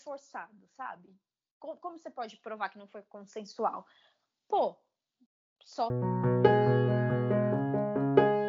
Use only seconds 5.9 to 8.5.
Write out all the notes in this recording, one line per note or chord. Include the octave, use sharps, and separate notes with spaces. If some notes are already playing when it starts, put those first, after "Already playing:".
Already playing: B2
F#3
B2
G#3 G#4
B2
G#3
B2
G#3
C#3
G#3
C#3
G#3 G#4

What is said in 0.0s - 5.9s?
forçado, sabe? Como, como você pode provar que não foi consensual? Pô, só